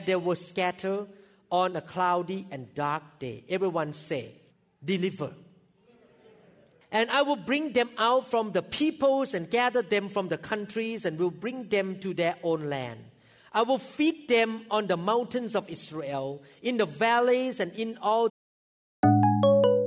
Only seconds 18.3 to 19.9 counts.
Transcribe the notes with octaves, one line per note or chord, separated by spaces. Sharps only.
A2 G#3 D4 F#5
G#5
C#5
B4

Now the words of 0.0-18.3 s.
they were scattered on a cloudy and dark day. Everyone say, deliver. And I will bring them out from the peoples and gather them from the countries and will bring them to their own land. I will feed them on the mountains of Israel, in the valleys and in all